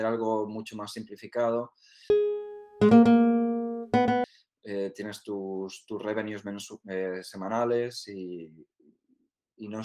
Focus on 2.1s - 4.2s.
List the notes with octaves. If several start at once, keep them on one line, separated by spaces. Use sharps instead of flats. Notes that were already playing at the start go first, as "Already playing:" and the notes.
Already playing: G#4
G#3
A#3
A#3
B3
B3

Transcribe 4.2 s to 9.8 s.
Eh, tienes tus, tus revenues eh, semanales y, no,